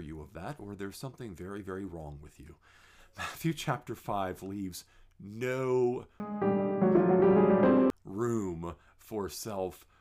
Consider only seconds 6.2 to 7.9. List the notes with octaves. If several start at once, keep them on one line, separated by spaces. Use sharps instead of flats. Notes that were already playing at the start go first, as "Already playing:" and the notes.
Already playing: G#3 G#4
G3 G4
F#3 F#4
F3 F4
F#3 F#4
G3 G4
G#3 G#4
G3 G4
C4 C5